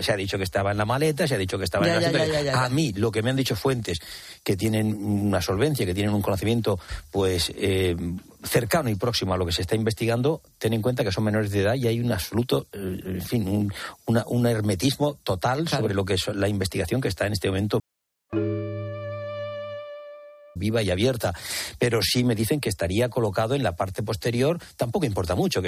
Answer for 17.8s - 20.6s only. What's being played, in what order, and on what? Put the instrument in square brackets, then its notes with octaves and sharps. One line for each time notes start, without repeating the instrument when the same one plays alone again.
[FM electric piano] G#2 [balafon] E4 G#4 [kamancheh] D5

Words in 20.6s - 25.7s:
viva y abierta. Pero sí me dicen que estaría colocado en la parte posterior, tampoco importa mucho que